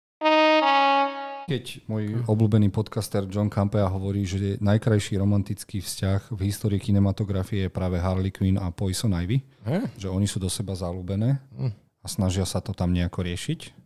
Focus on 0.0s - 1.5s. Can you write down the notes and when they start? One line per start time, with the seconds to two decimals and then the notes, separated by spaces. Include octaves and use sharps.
0.23 D#4
0.62 C#4